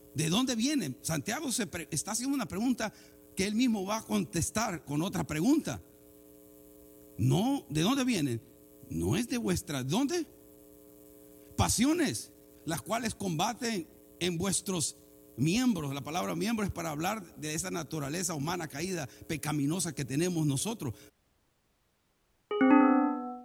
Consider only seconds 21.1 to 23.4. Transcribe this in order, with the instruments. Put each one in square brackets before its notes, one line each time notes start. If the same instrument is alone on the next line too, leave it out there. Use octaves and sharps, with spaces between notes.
[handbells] G#4
C4
D4
B3